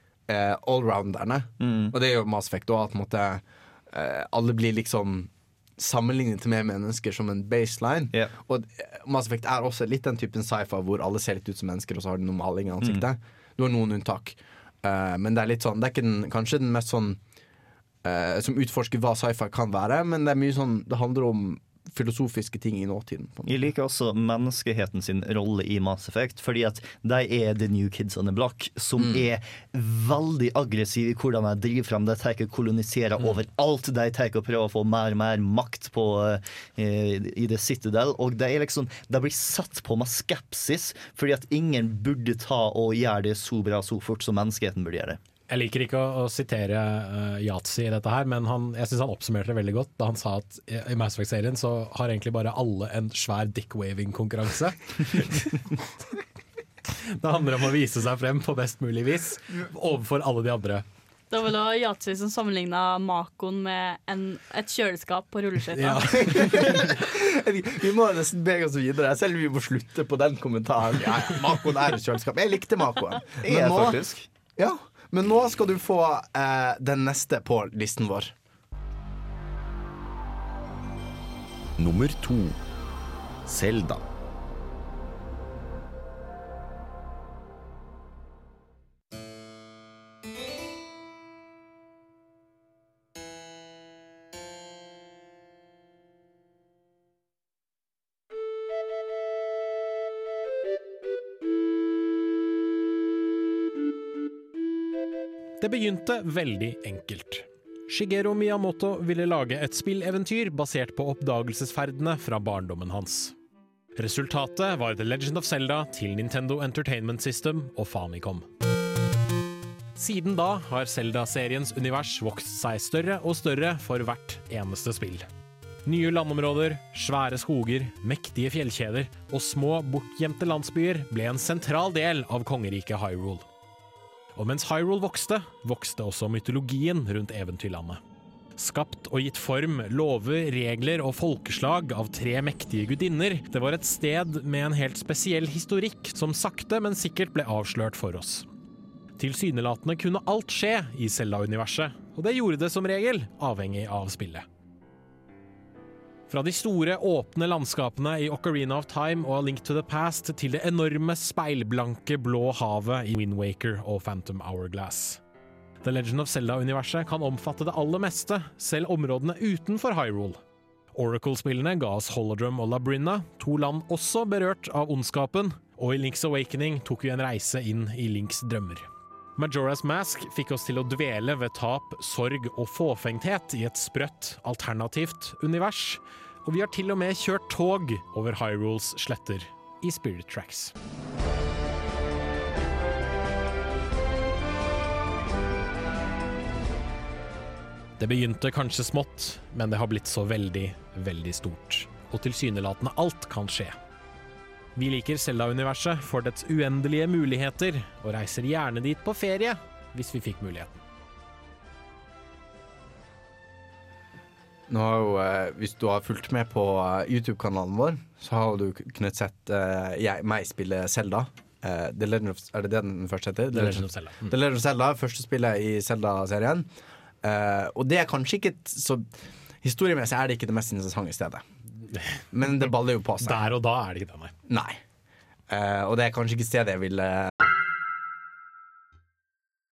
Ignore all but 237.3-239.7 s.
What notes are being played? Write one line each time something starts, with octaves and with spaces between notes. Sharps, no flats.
E6 F6 G6 G#6 B6 C7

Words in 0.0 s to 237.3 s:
uh, allrounderne. Og det er jo Mass Effect òg, eh, alle blir liksom sammenlignet med mennesker som en baseline. Og eh, Mass Effect er også litt den typen sci-fi hvor alle ser litt ut som mennesker, og så har de noe maling i ansiktet. Du har noen unntak. Uh, men det er litt sånn Det er ikke den, kanskje den mest sånn uh, som utforsker hva sci-fi kan være, men det er mye sånn Det handler om filosofiske ting i nåtiden. på. Jeg liker også menneskeheten sin rolle i Mass Effect, fordi at de er the new kids on the block, som Mm. er veldig aggressive i hvordan de driver frem. De tar og koloniserer overalt. De tar og prøver å få mer og mer makt på, eh, i The Citadel. Og de, liksom, de blir satt på med skepsis, fordi at ingen burde ta og gjøre det så bra så fort som menneskeheten burde gjøre det. Jeg liker ikke å, å sitere uh, Yatzy i dette her, men han, jeg syns han oppsummerte det veldig godt da han sa at i, i Mass Effect-serien så har egentlig bare alle en svær dick-waving-konkurranse. det handler om å vise seg frem på best mulig vis overfor alle de andre. Det var vel også Yatzy som sammenligna Makoen med en, et kjøleskap på rulleskøyter. Vi må nesten bege oss videre, selv om vi må slutte på den kommentaren. Ja, Makoen er et kjøleskap. Jeg likte Makoen. Jeg er faktisk. Ja, men nå skal du få eh, den neste på listen vår. Nummer to. Selda. Det begynte veldig enkelt. Shigeru Miyamoto ville lage et spilleventyr basert på oppdagelsesferdene fra barndommen hans. Resultatet var The Legend of Zelda til Nintendo Entertainment System og Famicom. Siden da har Zelda-seriens univers vokst seg større og større for hvert eneste spill. Nye landområder, svære skoger, mektige fjellkjeder og små, bortgjemte landsbyer ble en sentral del av kongeriket Hyrule. Og mens Hyrule vokste, vokste også mytologien rundt eventyrlandet. Skapt og gitt form, lover, regler og folkeslag av tre mektige gudinner, det var et sted med en helt spesiell historikk som sakte, men sikkert ble avslørt for oss. Tilsynelatende kunne alt skje i Zelda-universet, og det gjorde det som regel, avhengig av spillet. Fra de store, åpne landskapene i Ocarina of Time og A Link to the Past til det enorme, speilblanke blå havet i Wind Waker og Phantom Hourglass. The Legend of Zelda-universet kan omfatte det aller meste, selv områdene utenfor Hyrule. Oracle-spillene ga oss Holodrum og Labrinna, to land også berørt av ondskapen, og i Links Awakening tok vi en reise inn i Links drømmer. Majora's Mask fikk oss til å dvele ved tap, sorg og fåfengthet i et sprøtt, alternativt univers. Og vi har til og med kjørt tog over Hyrules sletter i Spirit Tracks. Det begynte kanskje smått, men det har blitt så veldig, veldig stort. Og tilsynelatende alt kan skje. Vi liker Zelda-universet for dets uendelige muligheter, og reiser gjerne dit på ferie hvis vi fikk muligheten. Nå har jo, eh, Hvis du har fulgt med på eh, YouTube-kanalen vår, så har du kunnet sett eh, jeg, meg spille Zelda. Eh, The Legend of, er det det den første heter? The Legend of Zelda. Mm. The Legend of Zelda, Første spillet i Zelda-serien. Eh, og det er kanskje ikke så Historiemessig er det ikke det mest interessante stedet. Men det baller jo på seg. Der og da er det ikke det, nei. Nei. Uh, og det er kanskje ikke stedet jeg ville